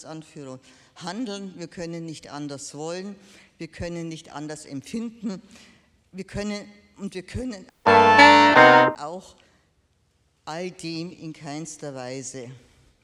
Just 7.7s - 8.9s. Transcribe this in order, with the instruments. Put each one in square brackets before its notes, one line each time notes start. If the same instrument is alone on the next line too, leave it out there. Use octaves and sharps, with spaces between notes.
[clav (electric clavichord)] G2 [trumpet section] A3 A5 [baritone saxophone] A#3
[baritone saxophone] D4 [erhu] A#5
[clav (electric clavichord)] C3 C4 [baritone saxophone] B3 [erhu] D#4 [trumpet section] A#4 F#5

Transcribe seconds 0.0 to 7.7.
anführen, handeln, wir können nicht anders wollen, wir können nicht anders empfinden, wir können und wir können